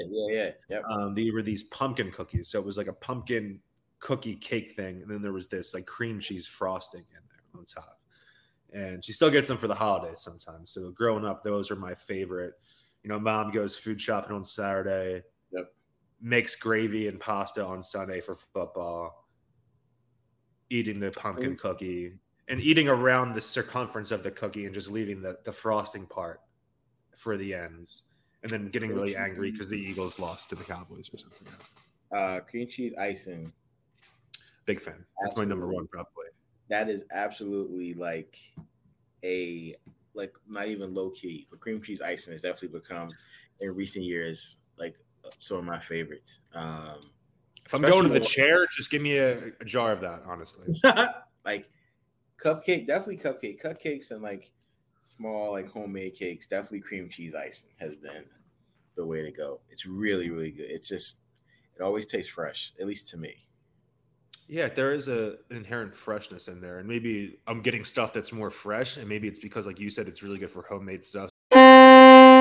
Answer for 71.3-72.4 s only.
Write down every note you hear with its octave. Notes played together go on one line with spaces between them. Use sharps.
C4